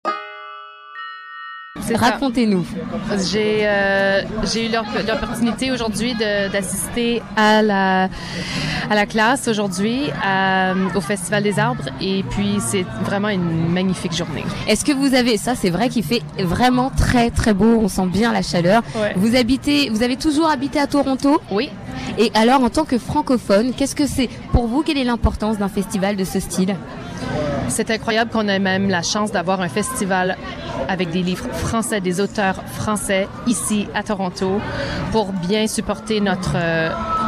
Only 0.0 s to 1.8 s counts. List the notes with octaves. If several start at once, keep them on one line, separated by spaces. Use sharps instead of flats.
G#4 D#5 D6 E6 F#6
E6 A#6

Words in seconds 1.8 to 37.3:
Racontez-nous. J'ai euh, j'ai eu l'op- l'opportunité aujourd'hui d'assister à la, à la classe aujourd'hui à- au Festival des arbres et puis c'est vraiment une magnifique journée. Est-ce que vous avez ça C'est vrai qu'il fait vraiment très très beau. On sent bien la chaleur. Ouais. Vous habitez, vous avez toujours habité à Toronto? Oui. Et alors, en tant que francophone, qu'est-ce que c'est pour vous? Quelle est l'importance d'un festival de ce style? C'est incroyable qu'on ait même la chance d'avoir un festival avec des livres français, des auteurs français ici à Toronto pour bien supporter notre euh,